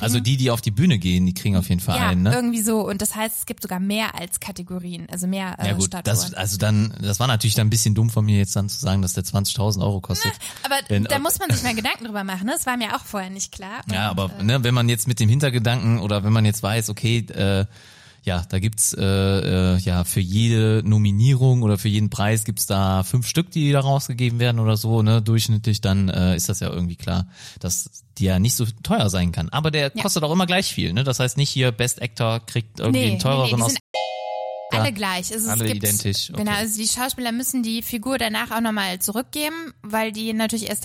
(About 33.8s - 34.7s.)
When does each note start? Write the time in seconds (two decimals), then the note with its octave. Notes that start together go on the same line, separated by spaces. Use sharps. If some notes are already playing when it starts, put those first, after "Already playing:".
33.94 C5 D#5 E5 F#5 G#5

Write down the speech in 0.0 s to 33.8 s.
also die, die auf die Bühne gehen, die kriegen auf jeden Fall ja, einen, ne? irgendwie so. Und das heißt, es gibt sogar mehr als Kategorien, also mehr äh, Ja gut, das, also dann, das war natürlich dann ein bisschen dumm von mir jetzt dann zu sagen, dass der 20.000 Euro kostet. Aber Denn, da äh, muss man sich mal Gedanken drüber machen. Ne? Das war mir auch vorher nicht klar. Ja, Und, aber äh, ne, wenn man jetzt mit dem Hintergedanken oder wenn man jetzt weiß, okay, äh, ja, da gibt's äh, äh, ja für jede Nominierung oder für jeden Preis gibt's da fünf Stück, die da rausgegeben werden oder so, ne, durchschnittlich, dann äh, ist das ja irgendwie klar, dass die ja nicht so teuer sein kann. Aber der Ja. kostet auch immer gleich viel, ne? Das heißt nicht hier Best Actor kriegt irgendwie Nee, einen teureren nee, nee, die sind